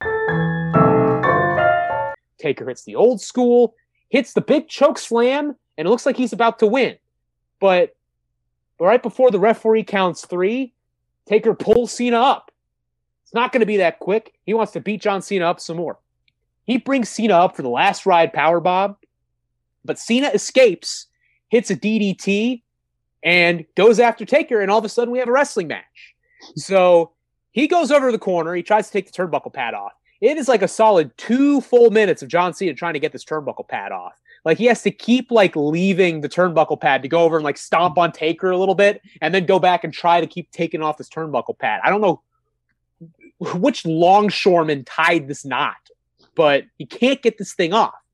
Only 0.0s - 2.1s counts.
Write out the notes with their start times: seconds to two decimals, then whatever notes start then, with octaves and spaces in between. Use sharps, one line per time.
0.01 A4 A6
0.28 E2 G#6
0.74 B1 C3 A3 E6
1.23 G1 F4 F#4 C5 C#6 A6
1.57 D#5 F5 F6
1.90 C#5 A5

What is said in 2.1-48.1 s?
Taker hits the old school, hits the big choke slam, and it looks like he's about to win. But right before the referee counts three, Taker pulls Cena up. It's not going to be that quick. He wants to beat John Cena up some more. He brings Cena up for the last ride power bomb, but Cena escapes, hits a DDT, and goes after Taker, and all of a sudden we have a wrestling match. So he goes over to the corner. He tries to take the turnbuckle pad off. It is like a solid two full minutes of John Cena trying to get this turnbuckle pad off. Like he has to keep like leaving the turnbuckle pad to go over and like stomp on Taker a little bit, and then go back and try to keep taking off this turnbuckle pad. I don't know which longshoreman tied this knot, but he can't get this thing off.